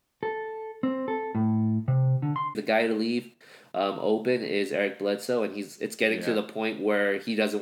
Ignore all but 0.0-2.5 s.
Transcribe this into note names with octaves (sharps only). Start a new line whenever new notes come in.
A4
C4
A4
A2
C3
D3
C6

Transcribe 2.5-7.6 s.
The guy to leave um, open is Eric Bledsoe, and he's it's getting to the point where he doesn't